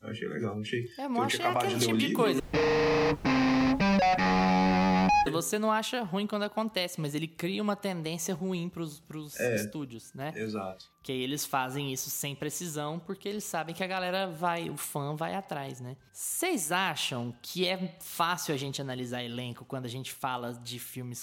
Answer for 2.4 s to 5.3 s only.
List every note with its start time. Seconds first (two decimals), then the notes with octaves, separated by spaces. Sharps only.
2.54 D3 A#4
3.25 C#3 C4
3.81 G3
3.99 C#5 F#5
4.18 F#2
5.09 G#5